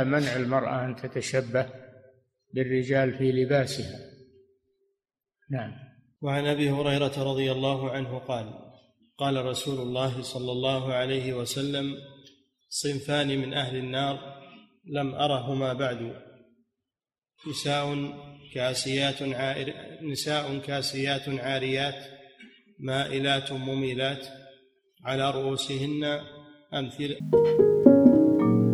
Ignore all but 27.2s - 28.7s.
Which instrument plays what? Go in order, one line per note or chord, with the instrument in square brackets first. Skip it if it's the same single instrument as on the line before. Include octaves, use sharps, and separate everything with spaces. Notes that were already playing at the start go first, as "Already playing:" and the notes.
Already playing: [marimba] D#3 G#3 B3
[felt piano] A#4
G#4
C#4
C#4
D#4
[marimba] A#2 F#3 A#3